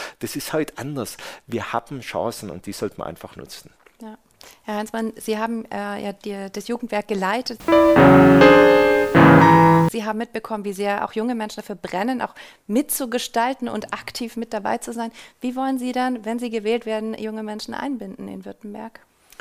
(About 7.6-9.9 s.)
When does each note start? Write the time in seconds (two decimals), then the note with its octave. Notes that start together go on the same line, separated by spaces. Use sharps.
7.68 E4 D5
7.96 E2 C#3 F#3
8.41 D4 G#4 C5
9.15 D#2 G#2 C#3 E3
9.41 E3 A#5